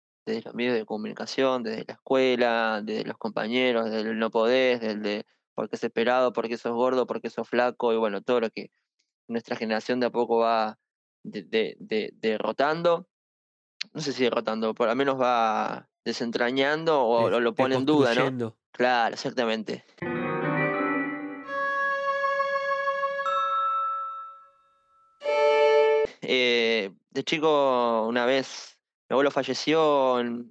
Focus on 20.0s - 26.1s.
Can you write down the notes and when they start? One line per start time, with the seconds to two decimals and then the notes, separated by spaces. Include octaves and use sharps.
20.02 F3 B3
20.15 D#3 F#3 C5 C#5 D#6
20.42 C4 D4 F#4
20.57 G4 D5
20.74 C#4 D4 B4 E6
21.46 C#5
23.26 E6
25.23 A4 D5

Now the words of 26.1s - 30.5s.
Eh, de chico, una vez, mi abuelo falleció